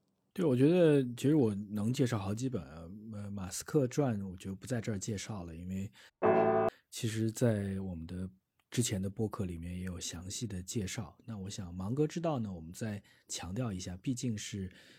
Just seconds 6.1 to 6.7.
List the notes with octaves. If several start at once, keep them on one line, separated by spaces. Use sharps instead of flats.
A1 A2 F#3